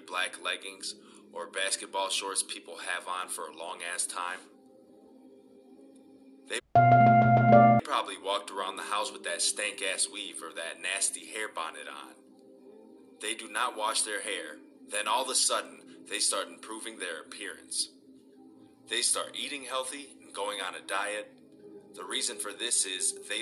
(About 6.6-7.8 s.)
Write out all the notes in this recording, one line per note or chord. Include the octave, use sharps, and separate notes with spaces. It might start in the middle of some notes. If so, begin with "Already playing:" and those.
B2 F5
F5
A3
F5
B2 F5
F5
A3 D5 F5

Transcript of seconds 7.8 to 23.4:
probably walked around the house with that stank ass weave or that nasty hair bonnet on. They do not wash their hair, then all of a sudden they start improving their appearance. They start eating healthy and going on a diet. The reason for this is they